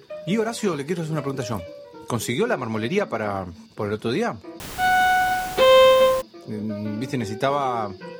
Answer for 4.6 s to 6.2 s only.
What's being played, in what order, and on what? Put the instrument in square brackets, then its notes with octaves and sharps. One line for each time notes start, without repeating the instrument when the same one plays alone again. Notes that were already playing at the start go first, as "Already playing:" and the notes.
[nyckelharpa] F#5
C5